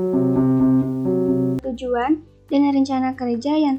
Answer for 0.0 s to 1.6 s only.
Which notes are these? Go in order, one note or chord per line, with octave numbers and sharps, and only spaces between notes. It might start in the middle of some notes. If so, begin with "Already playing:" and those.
Already playing: F#3
C3
C3
C3
C3
F#3
C3